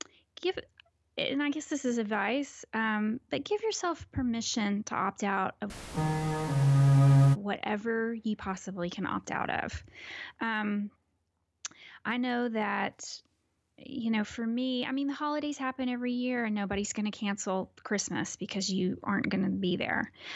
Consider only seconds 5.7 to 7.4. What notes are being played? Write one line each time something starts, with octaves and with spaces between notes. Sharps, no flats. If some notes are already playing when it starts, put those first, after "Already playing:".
D#3
C#3